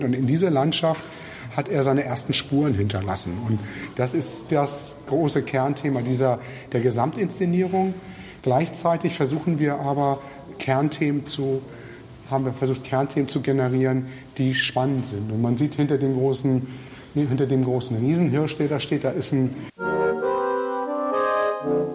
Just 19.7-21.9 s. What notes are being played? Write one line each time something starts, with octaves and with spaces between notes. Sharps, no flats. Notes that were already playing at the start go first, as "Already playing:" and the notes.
D#2 F#3 A#4
C4 G4 B4 C5
C4 D4 D5
G#4 C5 D5 D#5 G#5
F2 D3